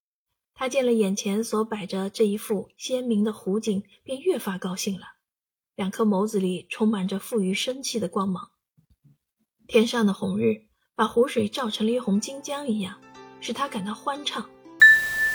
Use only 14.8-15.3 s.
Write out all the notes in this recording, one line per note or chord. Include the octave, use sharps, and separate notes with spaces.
A6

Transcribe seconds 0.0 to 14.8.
她见了眼前所摆着这一幅鲜明的湖景，便越发高兴了。两颗眸子里充满着富于生气的光芒。天上的红日把湖水照成了一泓金江一样，使他感到欢畅，